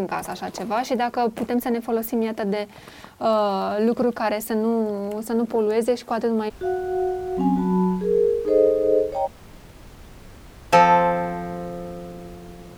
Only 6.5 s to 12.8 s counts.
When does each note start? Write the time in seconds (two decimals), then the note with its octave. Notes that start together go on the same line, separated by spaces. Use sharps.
6.61 F#4 F5 F#5
7.37 F#3 C4 C#4 G#5
7.56 F#3 F#4 A5 B5
8.01 G#4 A#4
8.45 D#4 G#4 A4 C5 D#5
9.12 C#5 D#5 G5 A#5
10.72 F3 C4 A4